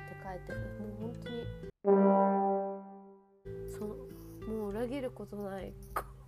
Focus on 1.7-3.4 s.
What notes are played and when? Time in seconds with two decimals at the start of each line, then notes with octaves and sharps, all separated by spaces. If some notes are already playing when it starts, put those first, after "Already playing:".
1.86 G3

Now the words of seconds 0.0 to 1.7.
書いてる。もう本当に